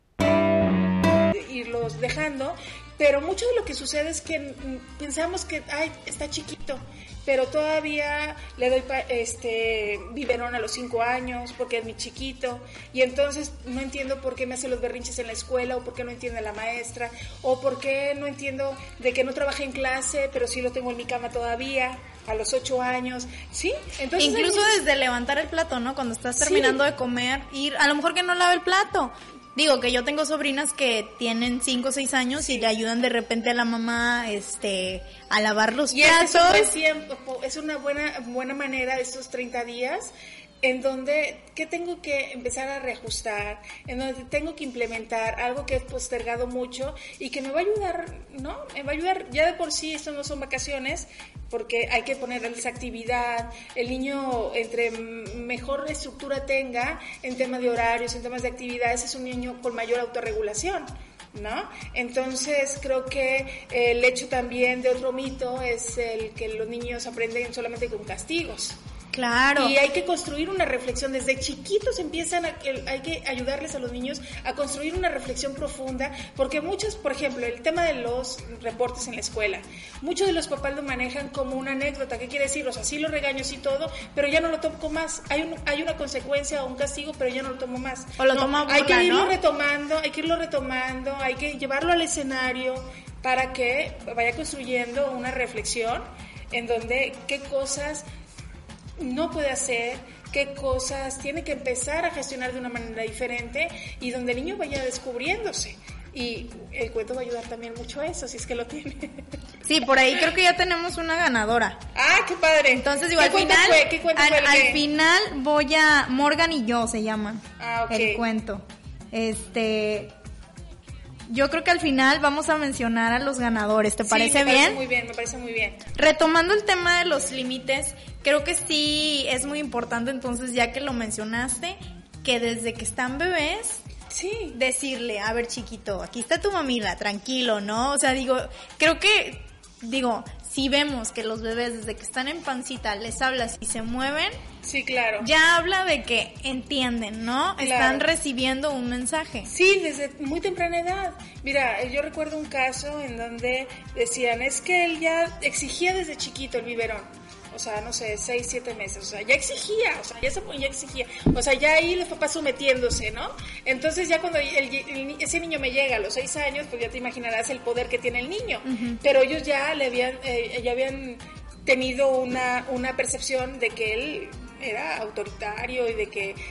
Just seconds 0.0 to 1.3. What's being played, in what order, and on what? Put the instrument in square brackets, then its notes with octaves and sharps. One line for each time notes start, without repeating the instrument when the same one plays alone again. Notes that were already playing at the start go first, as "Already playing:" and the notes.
[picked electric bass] G2 [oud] E4
[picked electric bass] F#2
[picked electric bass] G2 [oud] E4